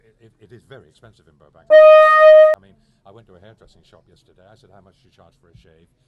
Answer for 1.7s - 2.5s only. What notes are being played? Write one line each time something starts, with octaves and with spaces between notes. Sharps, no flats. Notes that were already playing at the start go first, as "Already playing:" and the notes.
D#5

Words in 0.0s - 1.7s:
it, it is very expensive in Burbank.